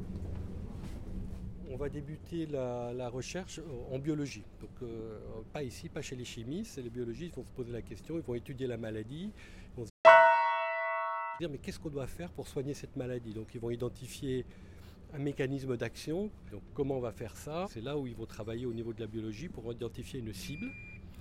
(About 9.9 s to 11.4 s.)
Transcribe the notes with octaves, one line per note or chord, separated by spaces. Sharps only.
E5 A#5 C#6 F#6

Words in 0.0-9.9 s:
On va débuter la, la recherche en biologie. Donc euh, pas ici, pas chez les chimistes. Les biologistes vont se poser la question, ils vont étudier la maladie, ils vont se